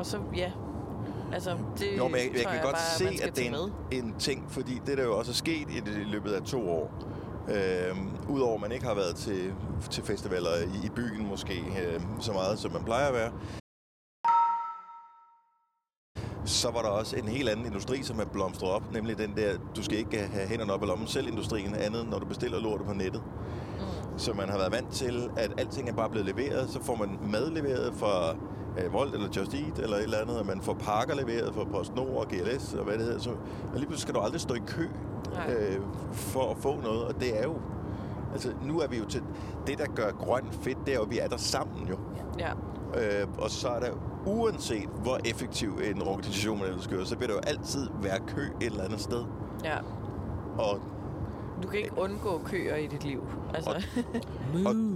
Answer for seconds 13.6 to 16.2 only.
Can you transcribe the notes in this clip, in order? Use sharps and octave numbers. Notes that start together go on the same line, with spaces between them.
A#5 E6